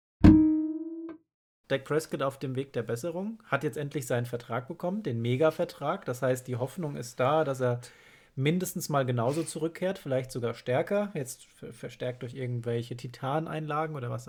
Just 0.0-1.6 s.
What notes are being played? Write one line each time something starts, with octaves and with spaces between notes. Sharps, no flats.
D#4 E4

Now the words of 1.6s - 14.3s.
Dak Prescott auf dem Weg der Besserung hat jetzt endlich seinen Vertrag bekommen, den Mega-Vertrag. Das heißt, die Hoffnung ist da, dass er mindestens mal genauso zurückkehrt, vielleicht sogar stärker, jetzt ver- verstärkt durch irgendwelche Titaneinlagen oder was